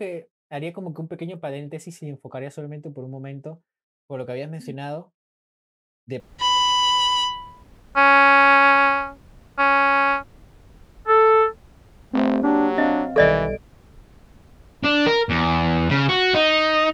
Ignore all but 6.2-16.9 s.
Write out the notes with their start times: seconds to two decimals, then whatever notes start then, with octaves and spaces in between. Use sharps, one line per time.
6.40 B5
7.96 C#4
9.59 C#4
11.08 A4
12.13 G1 A3 C4 G4 C5
12.43 F#3 A#3 D4 G4
12.78 C4 D4 D#5 F5
13.16 B1 D#3 E3 G3 A4 D5 D#5 D7
14.84 D4
15.06 A#4
15.29 E2
15.90 C#3
16.09 F#4
16.34 D#4